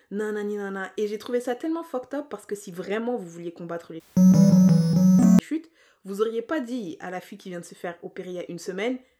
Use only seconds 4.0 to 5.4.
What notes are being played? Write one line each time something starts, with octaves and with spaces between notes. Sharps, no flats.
F#3
E3 G3
F#3
E3
F#3
B3
F#3 A3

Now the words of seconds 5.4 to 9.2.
chutes, vous auriez pas dit à la fille qui vient de se faire opérer il y a une semaine,